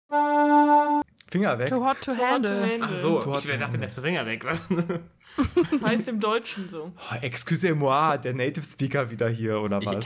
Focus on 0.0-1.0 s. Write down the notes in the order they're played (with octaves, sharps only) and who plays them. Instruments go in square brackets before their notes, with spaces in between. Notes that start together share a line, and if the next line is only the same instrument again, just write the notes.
[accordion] D4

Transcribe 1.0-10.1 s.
Finger weg? Too hot to handle. Ach so, Du hast ich dachte, der Finger weg. Was? Das heißt im Deutschen so. Oh, Excusez-moi, der Native Speaker wieder hier, oder Ich was?